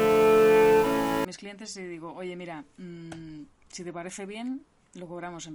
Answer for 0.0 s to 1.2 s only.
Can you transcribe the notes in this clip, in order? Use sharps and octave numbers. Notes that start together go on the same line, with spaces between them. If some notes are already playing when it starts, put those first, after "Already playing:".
Already playing: D3 F3 A3
E3 A3 C#4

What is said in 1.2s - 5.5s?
mis clientes y digo, oye, mira, mm, si te parece bien, lo cobramos en